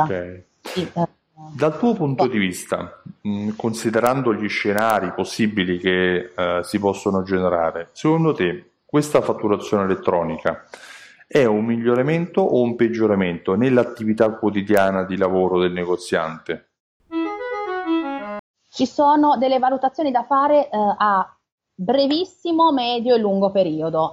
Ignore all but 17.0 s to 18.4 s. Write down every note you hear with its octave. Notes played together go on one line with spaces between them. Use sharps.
E4
G#4
B4
G#4
F#4
E4
C#4
G#3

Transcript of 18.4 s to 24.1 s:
Ci sono delle valutazioni da fare eh, a brevissimo, medio e lungo periodo.